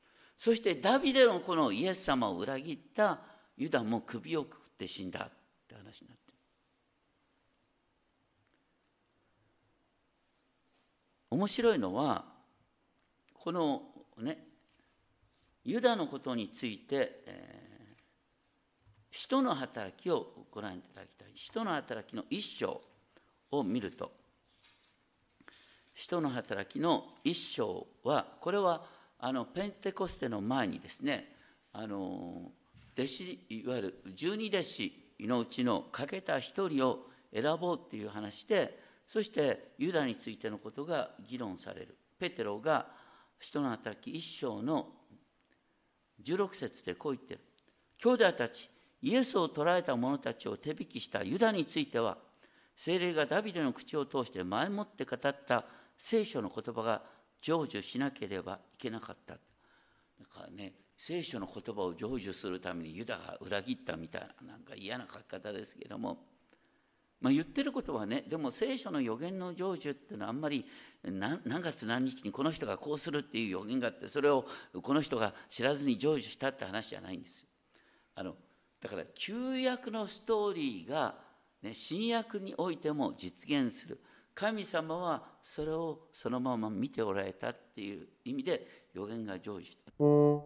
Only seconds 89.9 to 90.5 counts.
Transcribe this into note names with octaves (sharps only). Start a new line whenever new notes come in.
D3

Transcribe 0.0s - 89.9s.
そしてダビデのこのイエス様を裏切ったユダも首をくくって死んだって話になってる。面白いのはこのねユダのことについて、えー、使徒の働きをご覧いただきたい。使徒の働きの一章を見ると使徒の働きの一章はこれはあのペンテコステの前にですねあの弟子いわゆる十二弟子のうちの欠けた一人を選ぼうっていう話でそしてユダについてのことが議論される。ペテロが使徒の働き一章の 16節でこう言ってる。兄弟たちイエスを捕らえた者たちを手引きしたユダについては精霊がダビデの口を通して前もって語った聖書の言葉が成就しなければいけなかった。だからね、聖書の言葉を成就するためにユダが裏切ったみたいな、なんか嫌な書き方ですけども、まあ、言ってることはね、でも聖書の予言の成就っていうのはあんまり何月何日にこの人がこうするっていう予言があって、それをこの人が知らずに成就したって話じゃないんですよ。あのだから旧約のストーリーが、ね、新約においても実現する。神様はそれをそのまま見ておられたっていう意味で予言が成就した。